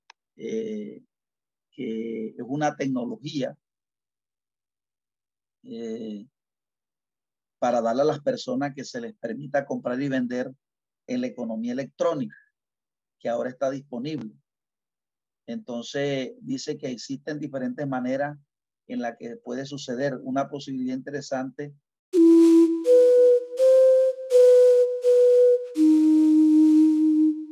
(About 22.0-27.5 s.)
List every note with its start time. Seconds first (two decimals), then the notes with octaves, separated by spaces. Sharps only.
22.13 F#4
22.17 E4
22.86 B4
23.58 C5
24.31 B4
25.03 B4
25.77 D#4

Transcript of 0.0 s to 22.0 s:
que es una tecnología para darle a las personas que se les permita comprar y vender en la economía electrónica, que ahora está disponible. Entonces, dice que existen diferentes maneras en la que puede suceder. Una posibilidad interesante